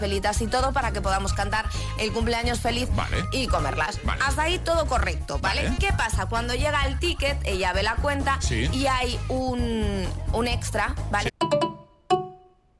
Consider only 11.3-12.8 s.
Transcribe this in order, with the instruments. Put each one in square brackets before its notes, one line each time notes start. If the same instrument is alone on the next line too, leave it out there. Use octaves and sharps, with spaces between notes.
[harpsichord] E4
D4
E4
F#4